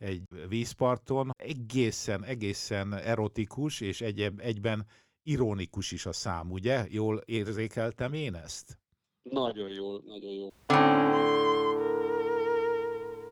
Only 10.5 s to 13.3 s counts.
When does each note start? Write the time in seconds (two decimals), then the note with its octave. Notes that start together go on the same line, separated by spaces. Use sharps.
10.70 A2 D3 C4 C#4
11.14 C6
11.79 A#4